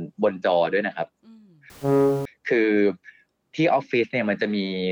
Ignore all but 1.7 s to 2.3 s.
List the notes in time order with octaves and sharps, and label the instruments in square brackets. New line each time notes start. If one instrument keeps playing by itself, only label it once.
[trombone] C#3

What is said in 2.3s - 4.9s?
คือที่ออฟฟิศเนี่ยมันจะมี